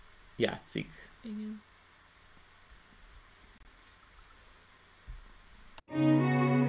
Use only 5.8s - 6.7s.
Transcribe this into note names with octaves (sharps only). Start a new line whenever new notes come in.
C#3 B3 D#4
F#4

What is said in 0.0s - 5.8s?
játszik. igen.